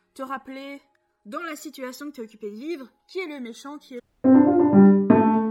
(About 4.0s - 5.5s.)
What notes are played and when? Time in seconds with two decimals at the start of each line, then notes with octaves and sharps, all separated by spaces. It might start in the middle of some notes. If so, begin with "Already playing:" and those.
4.24 C4
4.34 D4
4.47 F4
4.59 D4
4.73 G3
5.10 A3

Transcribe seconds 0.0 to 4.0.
te rappeler, dans la situation que tu es occupé de vivre, qui est le méchant, qui est